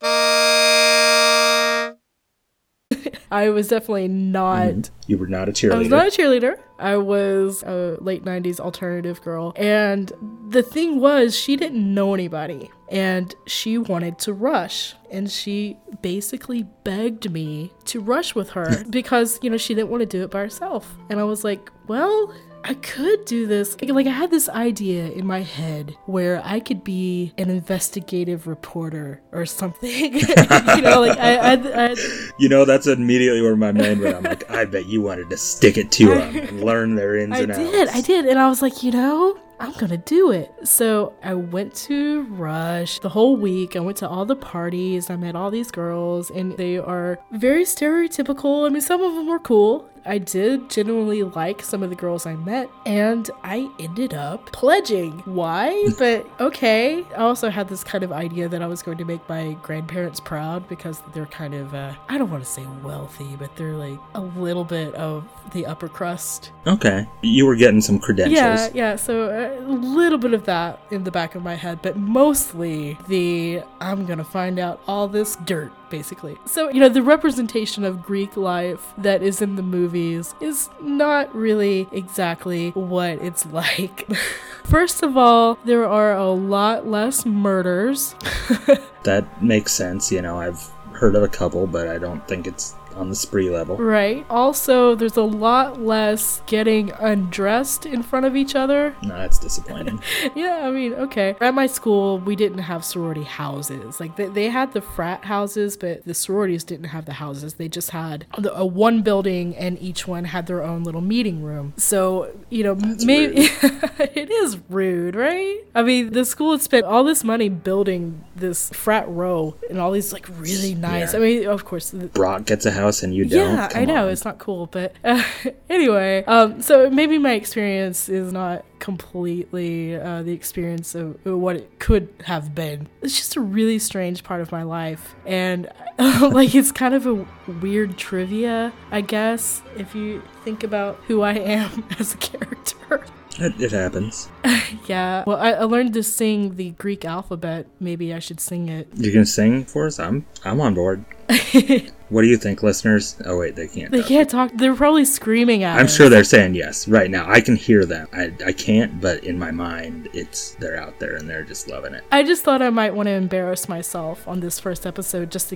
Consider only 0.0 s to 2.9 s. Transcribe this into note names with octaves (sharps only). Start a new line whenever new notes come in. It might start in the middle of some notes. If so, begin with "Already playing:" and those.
A#3 D#5